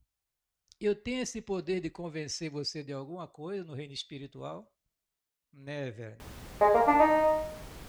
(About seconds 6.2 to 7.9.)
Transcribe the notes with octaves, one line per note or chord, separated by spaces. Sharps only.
G#3
A#3
D4
D#4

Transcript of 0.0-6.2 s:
Eu tenho esse poder de convencer você de alguma coisa no reino espiritual? Never,